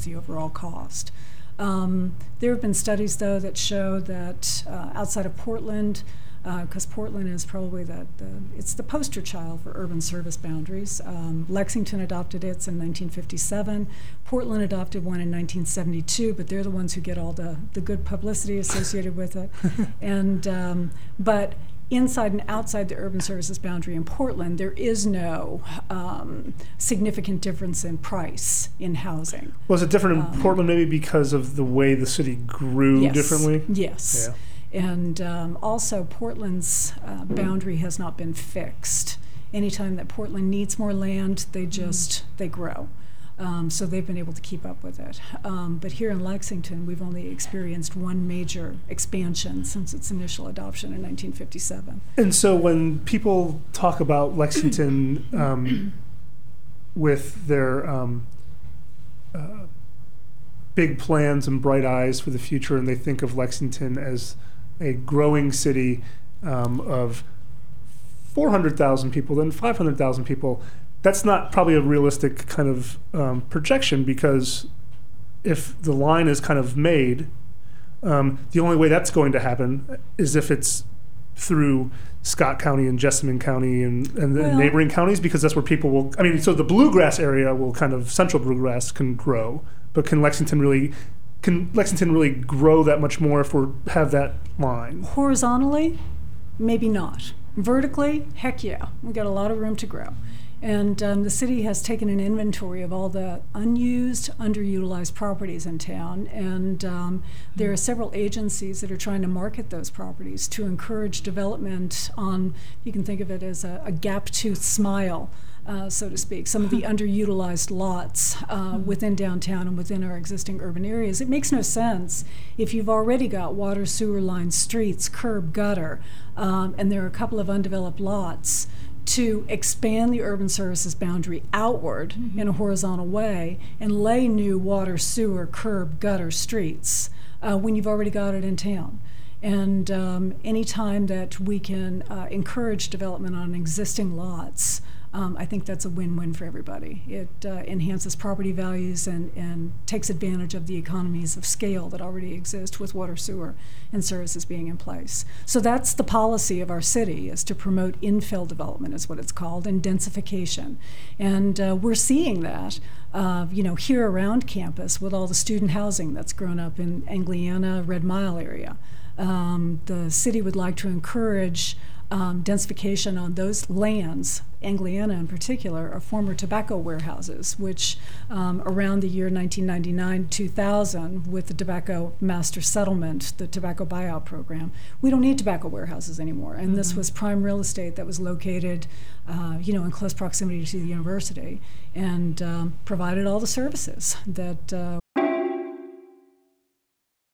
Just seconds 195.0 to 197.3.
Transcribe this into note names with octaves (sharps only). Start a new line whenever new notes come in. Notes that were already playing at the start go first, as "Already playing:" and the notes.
C#4 D4 F4 F#4 E5 G5